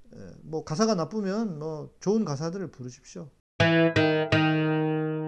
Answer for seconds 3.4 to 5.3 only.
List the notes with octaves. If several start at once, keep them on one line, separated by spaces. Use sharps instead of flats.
E3
D#3
D#3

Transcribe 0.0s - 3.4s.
예. 뭐 가사가 나쁘면 뭐 좋은 가사들을 부르십시오.